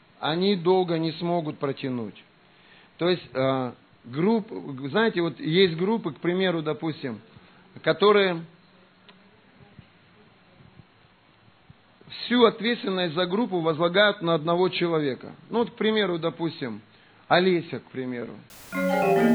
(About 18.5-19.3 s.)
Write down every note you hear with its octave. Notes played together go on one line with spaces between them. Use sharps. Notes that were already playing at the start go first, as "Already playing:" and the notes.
F#3 C#4 C#5
G#4 C5 D5 G5 G#5
E3 G4 G#4 F5
A#3 B3 E4 G#4 A4 D#5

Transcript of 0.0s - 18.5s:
они долго не смогут протянуть. То есть, э, групп, знаете, вот есть группы, к примеру, допустим, которые всю ответственность за группу возлагают на одного человека. Ну вот, к примеру, допустим, Олеся, к примеру,